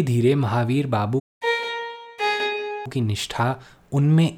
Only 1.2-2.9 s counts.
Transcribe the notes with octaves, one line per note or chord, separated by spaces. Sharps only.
A#4
G#4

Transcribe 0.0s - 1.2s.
धीरे महावीर बाबू